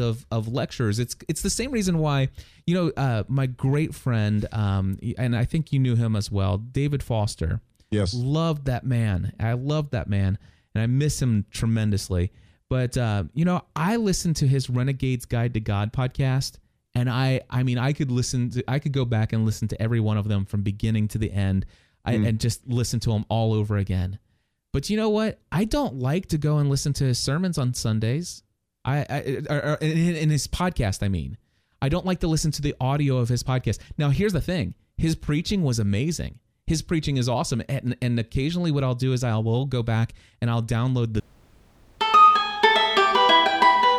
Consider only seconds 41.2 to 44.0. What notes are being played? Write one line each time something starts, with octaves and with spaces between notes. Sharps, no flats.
A4
D#6
G#5
A4
E5
G4
B4
E4
G5
B5
B4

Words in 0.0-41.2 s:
of of lectures. It's it's the same reason why you know uh, my great friend um, and I think you knew him as well, David Foster. Yes, loved that man. I loved that man, and I miss him tremendously. But uh, you know, I listened to his Renegades Guide to God podcast, and I, I mean, I could listen to, I could go back and listen to every one of them from beginning to the end, I, hmm. and just listen to them all over again. But you know what? I don't like to go and listen to his sermons on Sundays. I, I or, or in, in his podcast, I mean, I don't like to listen to the audio of his podcast. Now, here's the thing: his preaching was amazing. His preaching is awesome, and, and occasionally, what I'll do is I will go back and I'll download the